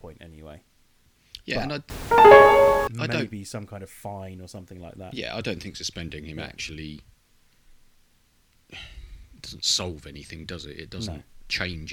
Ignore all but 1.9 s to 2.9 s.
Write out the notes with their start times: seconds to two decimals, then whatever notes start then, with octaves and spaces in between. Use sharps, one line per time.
2.11 A#4
2.18 A5
2.25 G#4
2.31 C#5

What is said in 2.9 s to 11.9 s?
and I, I don't. maybe some kind of fine or something like that. Yeah, I don't think suspending him actually doesn't solve anything, does it? It doesn't No. change